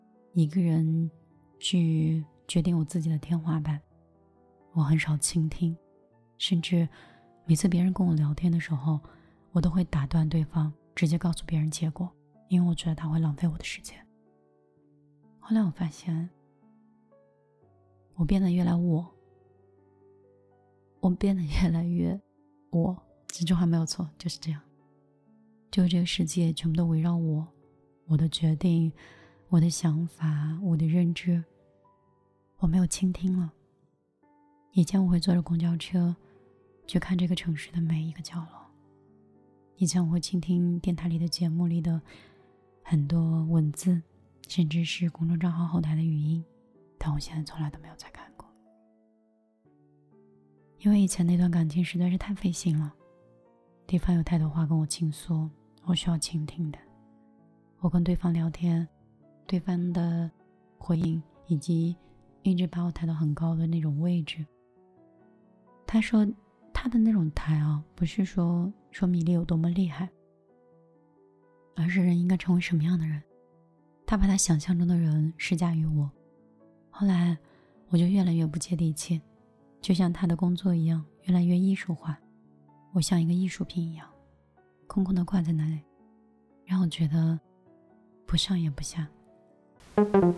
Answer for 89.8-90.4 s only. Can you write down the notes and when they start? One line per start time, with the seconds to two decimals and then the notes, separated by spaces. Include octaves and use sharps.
89.98 G#3
90.14 G3
90.22 F3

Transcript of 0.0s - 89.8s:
一个人去决定我自己的天花板。我很少倾听，甚至每次别人跟我聊天的时候，我都会打断对方，直接告诉别人结果，因为我觉得他会浪费我的时间。后来我发现，我变得越来我，我变得越来越我。这句话没有错，就是这样。就这个世界全部都围绕我，我的决定，我的想法，我的认知。我没有倾听了。以前我会坐着公交车，去看这个城市的每一个角落。以前我会倾听电台里的节目里的很多文字，甚至是公众账号后台的语音，但我现在从来都没有再看过，因为以前那段感情实在是太费心了。对方有太多话跟我倾诉，我需要倾听的。我跟对方聊天，对方的回应以及一直把我抬到很高的那种位置。他说他的那种抬啊，不是说说米粒有多么厉害，而是人应该成为什么样的人。他把他想象中的人施加于我，后来我就越来越不接地气，就像他的工作一样，越来越艺术化。我像一个艺术品一样，空空的挂在那里，让我觉得不上也不下。